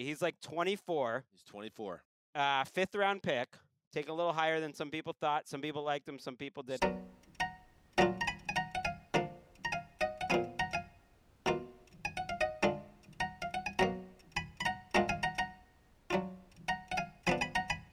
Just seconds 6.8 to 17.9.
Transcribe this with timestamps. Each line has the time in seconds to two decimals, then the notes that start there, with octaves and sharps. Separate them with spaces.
6.82 F#3 B3 D4 A#4 D5
7.40 F#5 A#5
7.98 A#2 F#3 D4 F4 F#5 A#5
8.21 A#5
8.28 G#5 B5
8.49 G#5
8.56 F#5 A#5
8.75 F#5
8.85 F5 G#5
9.14 D3 F3 A#3 D4
9.65 A#5
9.72 F5 G#5
10.01 D#5 F#5
10.21 F#5
10.30 A#2 F3 B3 F5 G#5
10.59 F#5 A#5
10.73 F5 G#5
11.46 B2 A#3 F4
12.05 G#5
12.17 F#5
12.29 F5
12.41 D#5 F#5
12.63 D3 G#3 D4 F4
13.20 F#5 A#5
13.42 F5
13.54 F#5
13.66 G#5
13.79 B2 F#3 A#3 F#5 A#5
14.37 G#5 B5
14.61 B5
14.65 F#5 A#5
14.95 A#2 G#3 D4 F4 F#5 A#5
15.09 F5 G#5
15.23 F#5 A#5
15.38 F#5 A#5
16.10 F#3 D4 F4
16.68 F#5 A#5
16.92 F#5
16.97 F5 G#5
17.27 F3 B3 D4 G#5 B5
17.41 G#5 B5
17.55 F#5 A#5
17.70 G#5 B5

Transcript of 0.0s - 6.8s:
He's like 24, He's 24. uh, fifth round pick. Take a little higher than some people thought. Some people liked him. Some people didn't.